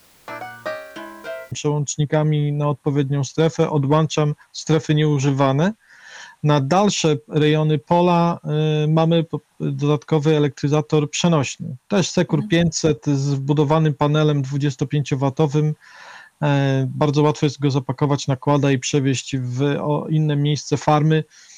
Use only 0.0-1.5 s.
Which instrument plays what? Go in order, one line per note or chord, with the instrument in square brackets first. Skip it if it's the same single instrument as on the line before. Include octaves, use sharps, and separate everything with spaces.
[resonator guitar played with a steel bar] A#2 [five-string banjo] D4 E4
[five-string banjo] F#5
C#4 G4 D#5
[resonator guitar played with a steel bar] G#3 E4
A#4 C5 E5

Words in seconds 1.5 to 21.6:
przełącznikami na odpowiednią strefę, odłączam strefy nieużywane. Na dalsze rejony pola y, mamy dodatkowy elektryzator przenośny. Też Secur 500 z wbudowanym panelem 25W. E, Bardzo łatwo jest go zapakować, nakłada i przewieźć w o, inne miejsce farmy.